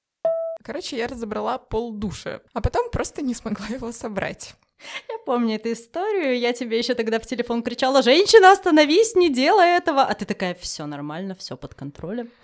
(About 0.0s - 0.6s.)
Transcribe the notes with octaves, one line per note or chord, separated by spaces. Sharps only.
E5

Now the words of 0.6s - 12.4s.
Короче, я разобрала пол душа, а потом просто не смогла его собрать. Я помню эту историю. Я тебе еще тогда в телефон кричала: Женщина, остановись, не делай этого. А ты такая, все нормально, все под контролем.